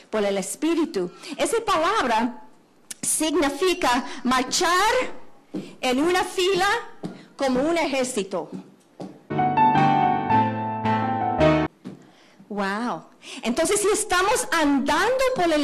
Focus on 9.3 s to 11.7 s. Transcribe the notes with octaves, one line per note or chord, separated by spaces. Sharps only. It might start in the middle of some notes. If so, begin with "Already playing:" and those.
Already playing: G2 D3 A3 D#4 F#4
F#5
A5
G2 D3 A3 D#4 F#4 G5
F#5
A2 A3 C4 A5
A2 A3 C4 A5
G5
F#5
D#2 D#3 A3 D#4 F#4 D#5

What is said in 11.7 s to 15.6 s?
Wow. Entonces, si estamos andando por el